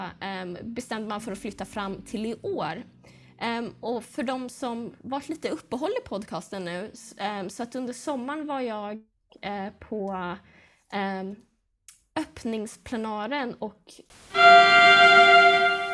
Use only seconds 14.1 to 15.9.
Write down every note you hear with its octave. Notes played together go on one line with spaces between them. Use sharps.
G4 F5